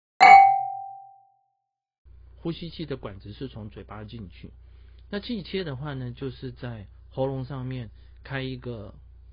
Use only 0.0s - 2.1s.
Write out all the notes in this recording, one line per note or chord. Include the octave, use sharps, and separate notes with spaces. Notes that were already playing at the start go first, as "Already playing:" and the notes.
F#5 G5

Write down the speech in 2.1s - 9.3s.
呼吸器的管子是从嘴巴进去，那气切的话呢，就是在喉咙上面开一个